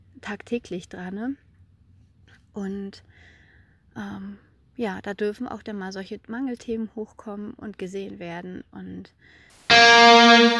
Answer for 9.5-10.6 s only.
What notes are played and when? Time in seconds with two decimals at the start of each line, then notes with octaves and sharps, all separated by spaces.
9.71 A#3